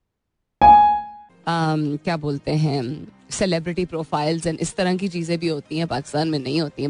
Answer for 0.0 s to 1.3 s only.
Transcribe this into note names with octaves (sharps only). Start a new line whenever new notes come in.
G#5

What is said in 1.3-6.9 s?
क्या बोलते हैं? सेलिब्रिटी प्रोफाइल्स एंड इस तरह की चीज़ें भी होती हैं, पाकिस्तान में नहीं होती हैं,